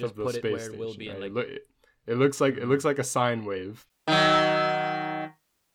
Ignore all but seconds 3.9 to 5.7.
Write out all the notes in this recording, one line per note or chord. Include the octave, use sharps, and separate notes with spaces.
D#3 F#3